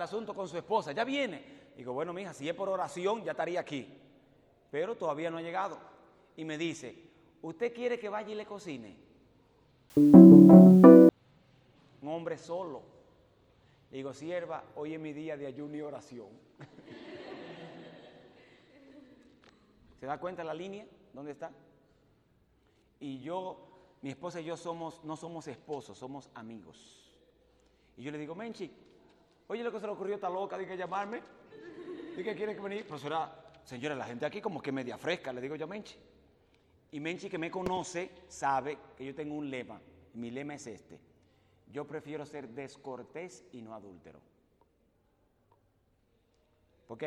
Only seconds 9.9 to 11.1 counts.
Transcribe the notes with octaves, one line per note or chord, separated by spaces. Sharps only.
D3
F#3 C4 E4
D3
F#3 C4 E4
F#3
C4 E4 B4 D5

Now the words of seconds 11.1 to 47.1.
Un hombre solo. digo, sierva, hoy es mi día de ayuno y oración. ¿Se da cuenta la línea? ¿Dónde está? Y yo mi esposa y yo somos, no somos esposos, somos amigos. Y yo le digo, Menchi, oye lo que se le ocurrió, está loca, de que llamarme. ¿De que quiere venir? Pues era, señora, la gente aquí como que media fresca, le digo yo a Menchi. Y Menchi que me conoce sabe que yo tengo un lema. Mi lema es este. Yo prefiero ser descortés y no adúltero. Porque